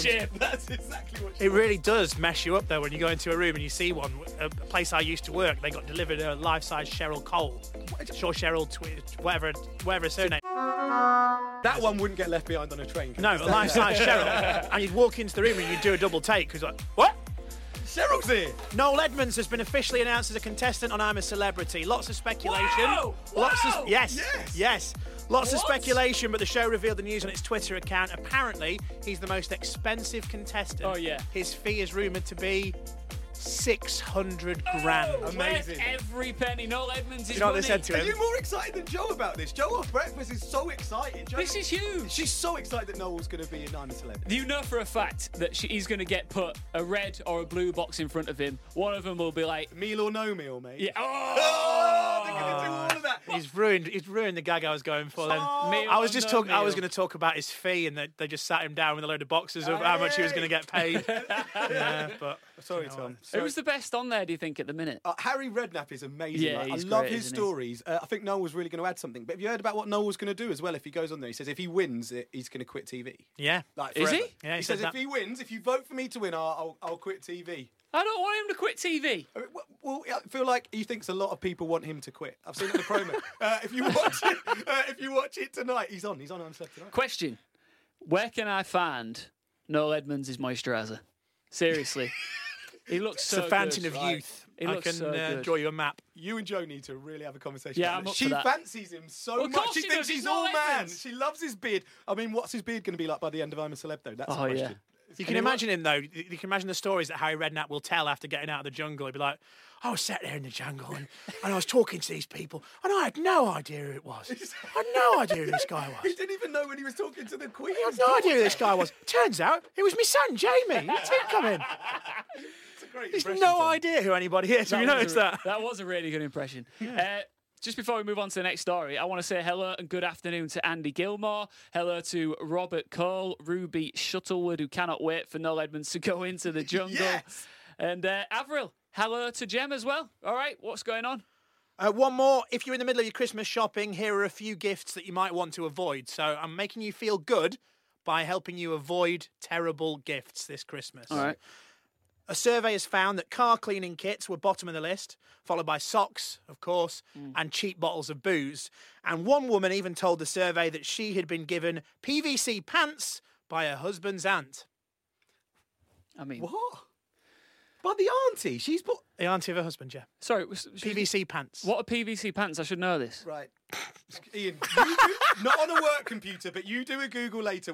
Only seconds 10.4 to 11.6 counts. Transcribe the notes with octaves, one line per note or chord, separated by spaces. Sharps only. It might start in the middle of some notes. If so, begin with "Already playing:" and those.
F#4
C4
F#4
C#4
B3